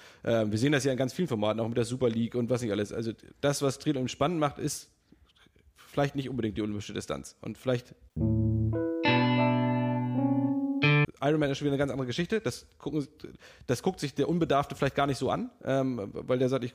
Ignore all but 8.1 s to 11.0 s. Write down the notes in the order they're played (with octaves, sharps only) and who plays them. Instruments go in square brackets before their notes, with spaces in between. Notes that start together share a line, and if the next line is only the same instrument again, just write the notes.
[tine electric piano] D#2 A2
E4 B4
[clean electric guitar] B2 D4
[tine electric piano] D5 E5 A5
C4 C#4
[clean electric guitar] D3